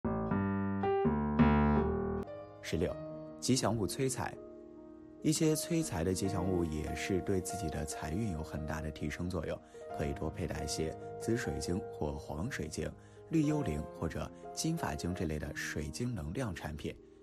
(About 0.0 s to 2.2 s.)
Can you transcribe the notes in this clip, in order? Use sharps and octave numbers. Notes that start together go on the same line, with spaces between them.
A1
G2
G4
D2
D2
D#1